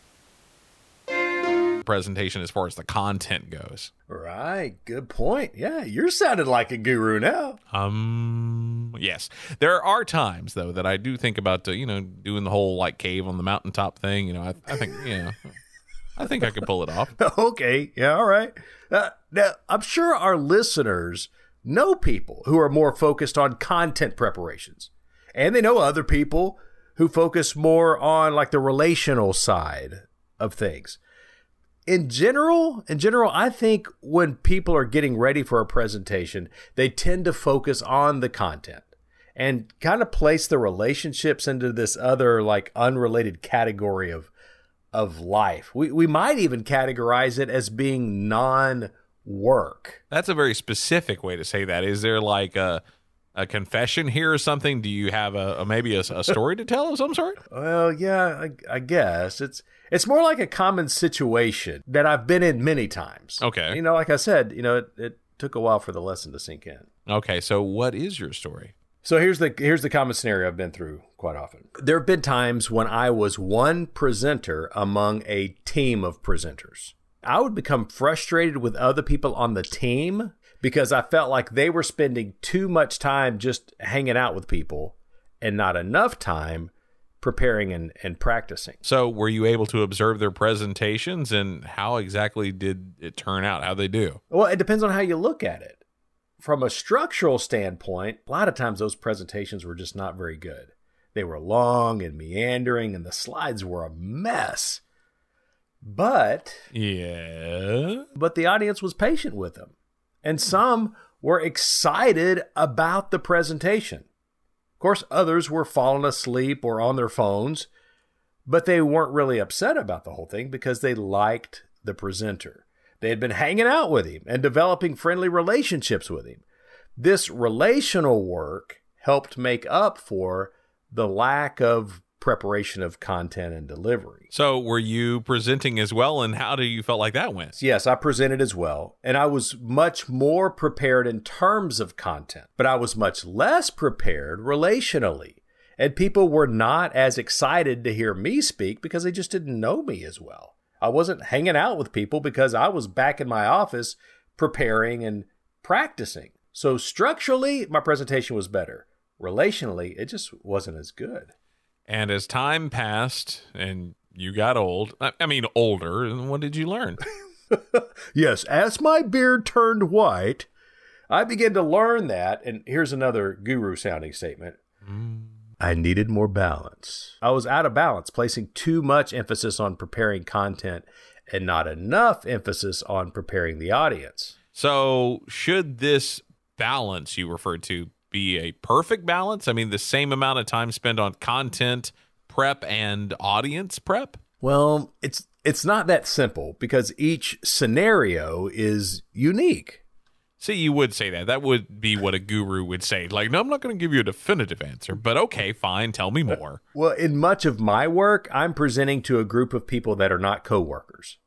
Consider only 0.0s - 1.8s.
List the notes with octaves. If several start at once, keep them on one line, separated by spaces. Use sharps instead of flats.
D4 F4 C5
A2 D#4 F4